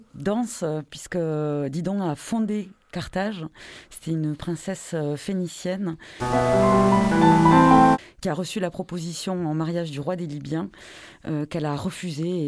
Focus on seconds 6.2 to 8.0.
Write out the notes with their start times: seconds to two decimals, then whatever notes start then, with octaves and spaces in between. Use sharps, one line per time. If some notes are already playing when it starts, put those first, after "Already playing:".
Already playing: B2
6.33 B3 E5
6.53 G3
6.62 C6
6.72 G3
6.92 A2 B5
7.11 E3
7.21 A5
7.31 E3
7.45 B5
7.51 C4 A5
7.71 A3 G5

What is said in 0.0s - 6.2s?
dense, euh, puisque Didon a fondé Carthage. C'était une princesse euh, phénicienne